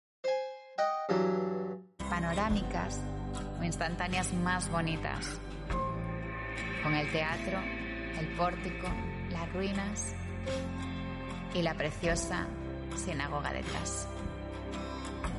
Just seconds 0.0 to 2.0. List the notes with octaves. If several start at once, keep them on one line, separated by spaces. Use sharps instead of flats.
C5 G#5
D#5 F#5 G5
G2 E3 F#3